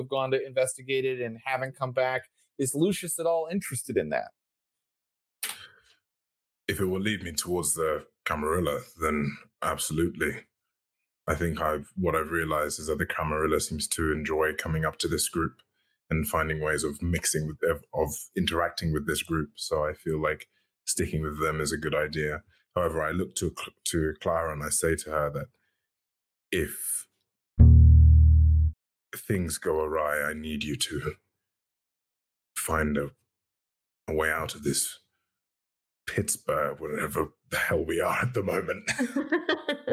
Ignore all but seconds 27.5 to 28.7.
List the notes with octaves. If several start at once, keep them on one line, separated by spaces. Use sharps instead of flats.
D#2 A#2 A#3